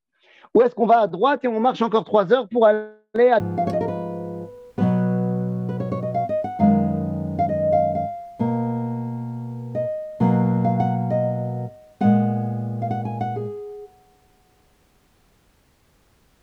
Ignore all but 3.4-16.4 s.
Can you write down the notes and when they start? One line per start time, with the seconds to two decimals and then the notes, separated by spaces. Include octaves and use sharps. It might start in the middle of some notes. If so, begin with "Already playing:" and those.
Already playing: G#2 F3 B3
3.58 F5
3.67 C#5
3.73 D#5
3.81 A#4
3.88 B4
4.78 B2 F#3 B3 B4
5.69 B4
5.80 C#5
5.92 C#5
6.02 D#5
6.14 F5
6.29 D#5
6.44 F#5
6.59 F#2 D#3 G#3 B3 F5
7.39 F5
7.49 D#5
7.72 F5
7.95 F5
8.39 B2 A#3
9.75 D#5
10.20 B2 F#3 A#3
10.65 F5
10.80 F#5
11.10 D#5
12.01 A#2 G#3 B3 F#5
12.82 F5
12.91 F#5
13.05 G#5
13.21 F#5
13.36 G#4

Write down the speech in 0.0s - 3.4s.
Ou est-ce qu'on va à droite et on marche encore trois heures pour aller à